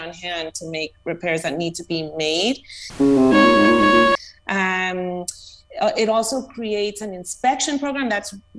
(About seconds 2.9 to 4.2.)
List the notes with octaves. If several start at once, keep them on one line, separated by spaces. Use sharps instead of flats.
C#3
C3
G#2 C#5
A#2
G#2
A#2
G#2 C#5
A#2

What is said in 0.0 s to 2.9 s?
on hand to make repairs that need to be made